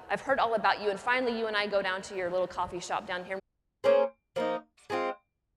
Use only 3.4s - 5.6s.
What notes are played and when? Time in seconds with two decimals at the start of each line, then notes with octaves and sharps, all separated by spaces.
3.84 A#3 C#4 G#4 C5
4.36 F3 A#3 D#4
4.90 G#3 C4 F4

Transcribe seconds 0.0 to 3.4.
I've heard all about you. And finally, you and I go down to your little coffee shop down here, and